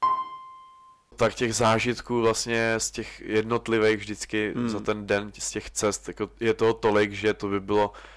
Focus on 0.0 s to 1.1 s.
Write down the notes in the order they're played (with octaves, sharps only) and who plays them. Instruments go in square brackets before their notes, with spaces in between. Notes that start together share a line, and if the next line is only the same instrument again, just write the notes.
[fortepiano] C6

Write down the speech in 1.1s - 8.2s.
tak těch zážitků vlastně z těch jednotlivých vždycky hmm. za ten den z těch cest, jako je toho tolik, že to by bylo